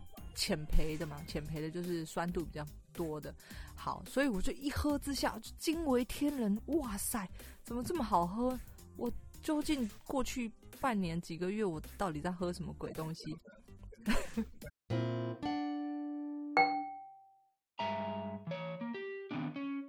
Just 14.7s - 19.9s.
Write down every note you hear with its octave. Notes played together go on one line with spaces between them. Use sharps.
A#2 C4 E4
D4 F#5
G5
G2 G#3 E5 G#5 A#5
E3 C#5
A#3
G4
D#3 E3 B3 C4 D4
C#4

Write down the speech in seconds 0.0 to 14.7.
浅焙的嘛。浅焙的就是酸度比较多的。好，所以我就一喝之下就惊为天人，哇塞，怎么这么好喝？我究竟过去半年几个月，我到底在喝什么鬼东西？